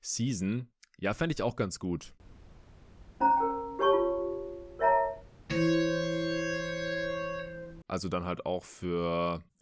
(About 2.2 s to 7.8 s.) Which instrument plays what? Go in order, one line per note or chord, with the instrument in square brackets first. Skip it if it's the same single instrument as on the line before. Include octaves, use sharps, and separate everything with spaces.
[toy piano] C#4 C5 A#5
A#4 G5
G4 B4 C#5 A5 C#6
F4
A#4 C#5 E5 A5 A#5
[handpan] E3 [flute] C5 [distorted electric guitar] C#5